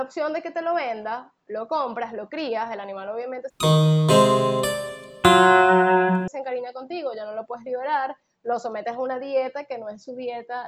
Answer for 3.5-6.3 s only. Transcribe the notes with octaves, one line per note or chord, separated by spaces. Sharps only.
D#3 D#6
C3 G#3 C4
D5
F#3 F4